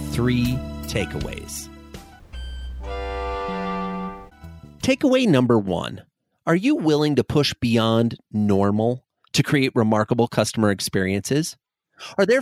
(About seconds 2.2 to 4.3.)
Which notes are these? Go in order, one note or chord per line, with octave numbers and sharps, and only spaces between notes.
B1 G6
D4 G4 B4 F5
F#3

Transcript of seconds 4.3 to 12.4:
Takeaway number one Are you willing to push beyond normal to create remarkable customer experiences? Are there